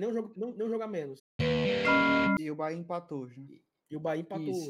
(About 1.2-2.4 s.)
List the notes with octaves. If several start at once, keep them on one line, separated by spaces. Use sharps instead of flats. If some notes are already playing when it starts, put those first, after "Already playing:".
D#2 B4
G3 A#3
C#4 D#5 B5 F6 C7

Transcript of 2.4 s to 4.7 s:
E o Bahia empatou, né? E o Bahia empatou Isso.